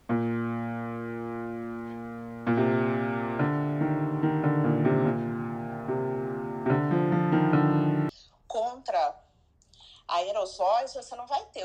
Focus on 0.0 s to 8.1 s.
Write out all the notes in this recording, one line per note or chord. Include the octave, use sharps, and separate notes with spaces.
A#2
A#2
C3
D3
D#3
D#3
D3
A#2
C3
A#2
C3
C3
D3
F3
F3
D#3
D3